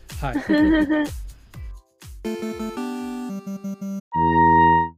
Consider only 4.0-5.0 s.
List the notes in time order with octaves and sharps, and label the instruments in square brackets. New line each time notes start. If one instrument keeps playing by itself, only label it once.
[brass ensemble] E2 A#5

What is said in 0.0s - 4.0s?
はい。